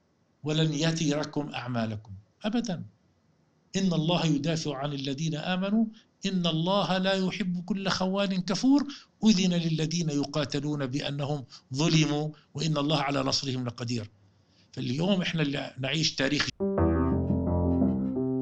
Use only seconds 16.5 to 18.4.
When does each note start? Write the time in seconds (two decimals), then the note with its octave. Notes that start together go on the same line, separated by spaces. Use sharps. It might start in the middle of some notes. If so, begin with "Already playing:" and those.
16.60 G3
16.78 E2
16.95 C3
17.12 F1
17.30 F1
17.47 F2
17.64 C3
17.81 C2
17.99 C4
18.16 C3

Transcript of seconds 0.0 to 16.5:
ولن يتركم أعمالكم. أبدا. إن الله يدافع عن الذين آمنوا إن الله لا يحب كل خوان كفور. أذن للذين يقاتلون بأنهم ظلموا وإن الله على نصرهم لقدير. فاليوم إحنا نعيش تاريخ